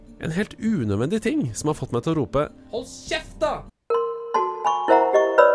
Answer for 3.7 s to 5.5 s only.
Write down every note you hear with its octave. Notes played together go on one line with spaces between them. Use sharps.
A#4 C6
F#4 A4 A5 C6
G#5 B5 C#6
E4 A#4 C5 E5 F#5 A#5
G4 D#5 C#6
B4 C#5 D5 B5 E6